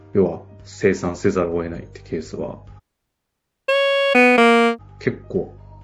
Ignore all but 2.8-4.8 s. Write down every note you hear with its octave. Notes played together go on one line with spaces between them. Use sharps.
C#5
B3
A#3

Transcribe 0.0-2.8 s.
う、要は生産せざるを得ないってケースは